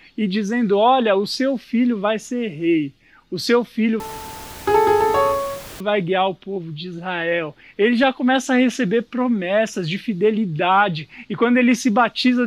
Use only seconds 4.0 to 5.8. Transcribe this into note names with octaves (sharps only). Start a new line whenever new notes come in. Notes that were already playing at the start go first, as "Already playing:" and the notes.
Already playing: A4
G#4
A4
G#4
A4
C#5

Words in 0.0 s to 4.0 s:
e dizendo: Olha, o seu filho vai ser rei. O seu filho